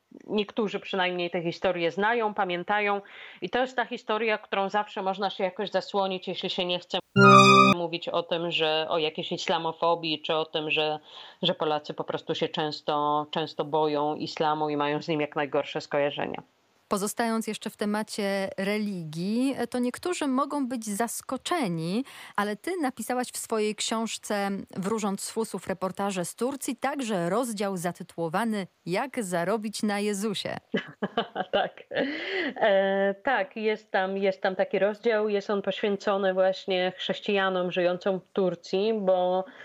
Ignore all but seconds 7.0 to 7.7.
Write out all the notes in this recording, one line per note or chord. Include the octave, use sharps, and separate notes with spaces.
C3 G3 F6
D#6
D6
D#6